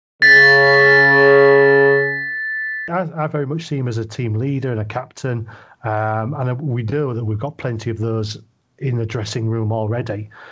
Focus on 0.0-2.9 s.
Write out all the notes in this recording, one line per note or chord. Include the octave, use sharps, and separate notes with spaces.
C#3 A6 B6